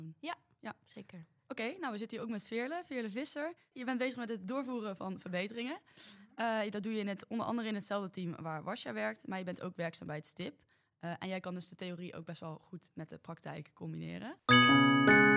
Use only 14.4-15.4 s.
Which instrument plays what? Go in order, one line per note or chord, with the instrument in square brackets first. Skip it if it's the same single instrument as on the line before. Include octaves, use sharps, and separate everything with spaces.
[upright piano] B2 [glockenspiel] D#6 G#6 C#7 F#7
[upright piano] C#3
[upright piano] G#3 [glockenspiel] F#6 A6 C#7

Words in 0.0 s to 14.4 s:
doen. Ja, ja. zeker. Oké, okay, nou we zitten hier ook met Veerle, Veerle Visser. Je bent bezig met het doorvoeren van verbeteringen. Uh, dat doe je net onder andere in hetzelfde team waar Wasja werkt, maar je bent ook werkzaam bij het STIP. Uh, en jij kan dus de theorie ook best wel goed met de praktijk combineren.